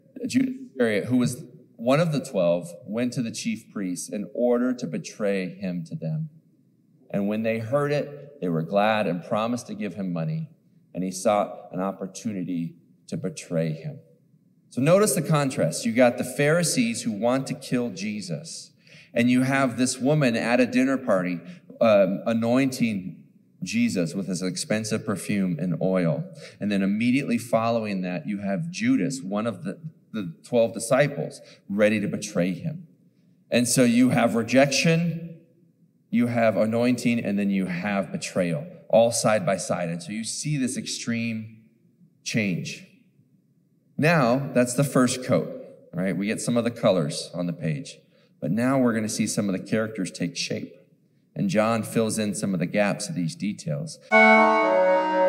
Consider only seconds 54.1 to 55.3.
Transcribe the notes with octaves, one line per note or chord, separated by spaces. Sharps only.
A3 F#5
D#4
F#3
D#4
F#3